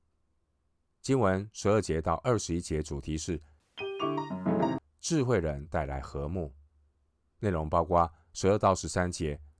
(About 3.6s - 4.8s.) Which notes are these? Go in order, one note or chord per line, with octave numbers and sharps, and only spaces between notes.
G4 D#7 G7
D3 E4 G4 C#6 D6 F7
A#5
F#2
B1 F2 A2 F#3 G#3 A3
G#1 E2 C3 C4 E4 A#5